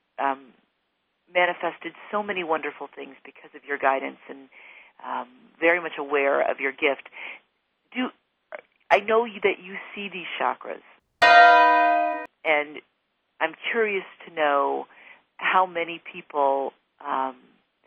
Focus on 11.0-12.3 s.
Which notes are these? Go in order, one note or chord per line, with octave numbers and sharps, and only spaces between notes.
D#4 B4 F5